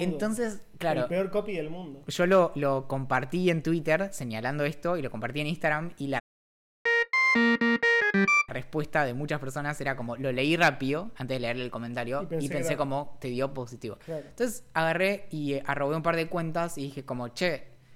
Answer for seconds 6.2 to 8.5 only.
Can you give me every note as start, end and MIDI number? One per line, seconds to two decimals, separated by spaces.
6.85 7.02 70
7.13 7.34 84
7.35 7.55 58
7.61 7.76 58
7.83 8.00 70
8.01 8.10 68
8.14 8.24 55
8.28 8.41 86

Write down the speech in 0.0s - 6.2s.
Entonces, claro. El peor copy del mundo. Yo lo, lo compartí en Twitter señalando esto y lo compartí en Instagram y la